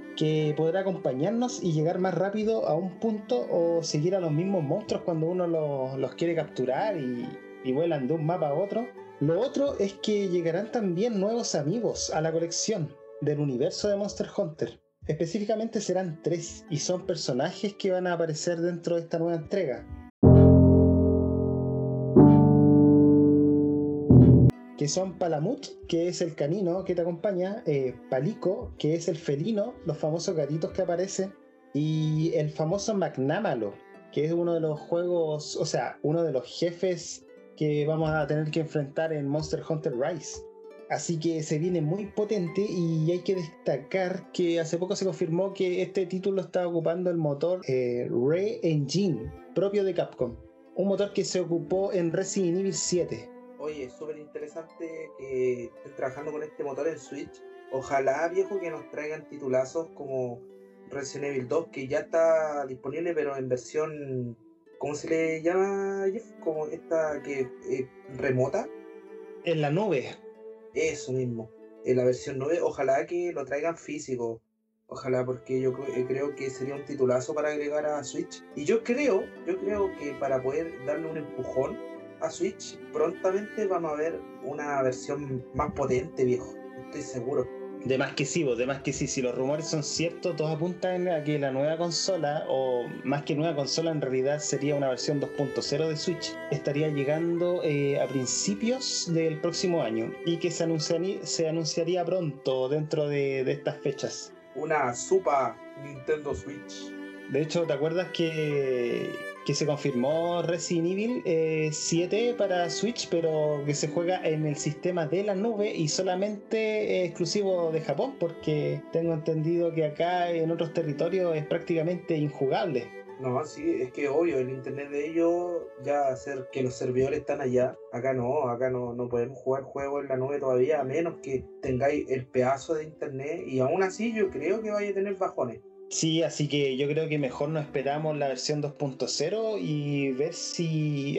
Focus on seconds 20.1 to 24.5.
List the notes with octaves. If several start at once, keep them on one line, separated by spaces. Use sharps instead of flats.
F1 F2 C3
G2 D3 A3 D4
E1 E2 C3 F3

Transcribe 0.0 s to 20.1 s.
que podrá acompañarnos y llegar más rápido a un punto o seguir a los mismos monstruos cuando uno los, los quiere capturar y, y vuelan de un mapa a otro. Lo otro es que llegarán también nuevos amigos a la colección del universo de Monster Hunter. Específicamente serán tres y son personajes que van a aparecer dentro de esta nueva entrega.